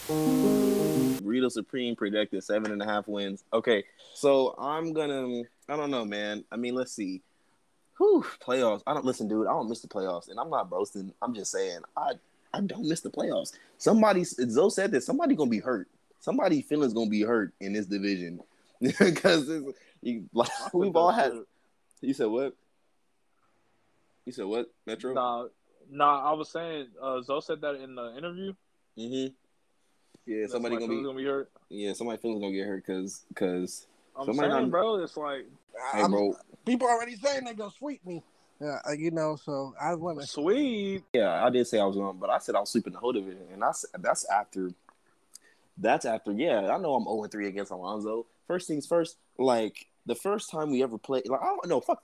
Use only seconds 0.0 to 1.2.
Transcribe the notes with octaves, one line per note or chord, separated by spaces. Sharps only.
D#3
C4
G#3
G4
D#3
C3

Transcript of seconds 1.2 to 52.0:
Burrito Supreme projected seven and a half wins. Okay, so I'm gonna. I don't know, man. I mean, let's see. Whew, playoffs. I don't listen, dude. I don't miss the playoffs, and I'm not boasting. I'm just saying I I don't miss the playoffs. Somebody Zoe said this. Somebody gonna be hurt. Somebody feelings gonna be hurt in this division because like we've all had. You said what? You said what? Metro? Nah, nah. I was saying. Uh, Zoe said that in the interview. Mm-hmm. Yeah, somebody gonna be, gonna be hurt. Yeah, somebody feels gonna get hurt because because I'm saying, bro, it's like hey, bro. people already saying they gonna sweep me. Yeah, uh, you know, so I want to. Sweet. Yeah, I did say I was going, but I said I was sweeping the whole division, and that's that's after. That's after. Yeah, I know I'm 0 3 against Alonzo. First things first, like the first time we ever played, like I don't know, fuck